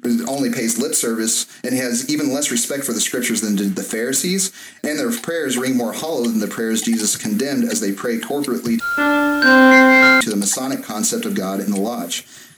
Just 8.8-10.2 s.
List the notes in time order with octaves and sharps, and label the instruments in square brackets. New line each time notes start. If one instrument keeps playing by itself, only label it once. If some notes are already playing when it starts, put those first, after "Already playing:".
Already playing: [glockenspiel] F6
[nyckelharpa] D4
[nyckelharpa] C4 [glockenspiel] G6
[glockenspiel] C7
F6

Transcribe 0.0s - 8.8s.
only pays lip service and has even less respect for the scriptures than did the Pharisees, and their prayers ring more hollow than the prayers Jesus condemned as they pray corporately